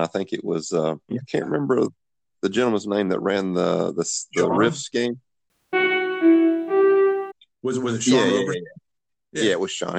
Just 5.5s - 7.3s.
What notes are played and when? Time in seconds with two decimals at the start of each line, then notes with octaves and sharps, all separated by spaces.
5.74 F#4
6.21 E4
6.69 G4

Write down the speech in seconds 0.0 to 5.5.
I think it was uh, I can't remember the gentleman's name that ran the the, the Sean? Rifts game.